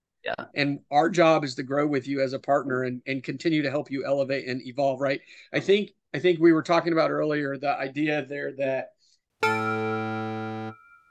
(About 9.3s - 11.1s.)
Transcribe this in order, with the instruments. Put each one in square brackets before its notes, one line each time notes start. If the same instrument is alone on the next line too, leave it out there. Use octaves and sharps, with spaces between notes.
[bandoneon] A2 [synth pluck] A4 [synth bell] E6 F6 D7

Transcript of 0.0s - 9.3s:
Yeah. And our job is to grow with you as a partner and and continue to help you elevate and evolve, right? I think I think we were talking about earlier the idea there that